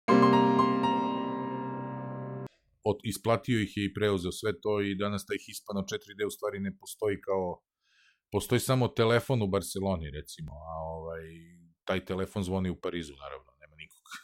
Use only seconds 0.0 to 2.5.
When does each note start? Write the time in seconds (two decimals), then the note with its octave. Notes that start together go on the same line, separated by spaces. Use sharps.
0.08 C3 G3 A#3 C6
0.22 C6
0.33 A#5
0.59 C6
0.83 A#5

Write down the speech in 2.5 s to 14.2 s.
od, isplatio ih je i preuzeo sve to i danas taj Hispano 4D u stvari ne postoji kao, postoji samo telefon u Barceloni, recimo, a ovaj, taj telefon zvoni u Parizu, naravno